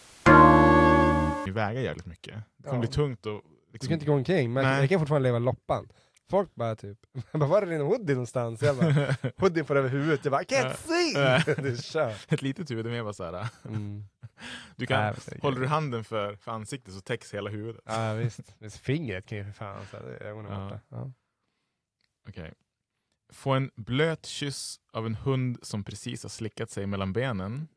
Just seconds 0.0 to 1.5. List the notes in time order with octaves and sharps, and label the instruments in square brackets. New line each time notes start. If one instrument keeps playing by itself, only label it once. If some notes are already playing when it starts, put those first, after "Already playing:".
[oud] D#2 [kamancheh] D4 C#5 [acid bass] F4